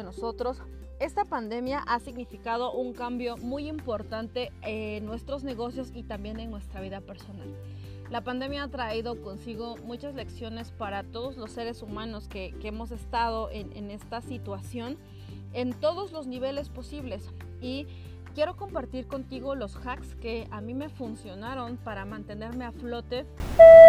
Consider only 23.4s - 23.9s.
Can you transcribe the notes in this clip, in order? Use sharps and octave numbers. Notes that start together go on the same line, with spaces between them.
E5